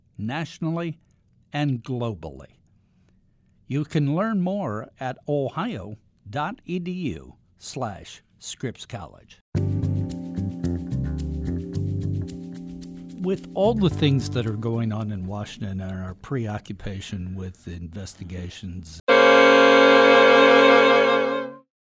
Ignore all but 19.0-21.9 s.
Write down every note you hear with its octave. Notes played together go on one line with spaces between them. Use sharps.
C#3 A#3 C#4 C5